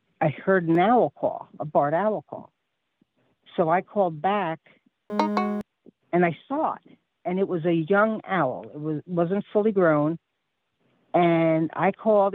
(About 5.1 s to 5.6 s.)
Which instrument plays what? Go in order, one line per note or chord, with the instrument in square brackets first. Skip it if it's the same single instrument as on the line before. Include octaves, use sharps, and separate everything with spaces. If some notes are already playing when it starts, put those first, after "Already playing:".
Already playing: [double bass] G#3
[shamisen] D#4
F#4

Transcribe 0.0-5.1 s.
I heard an owl call, a barred owl call. So I called back,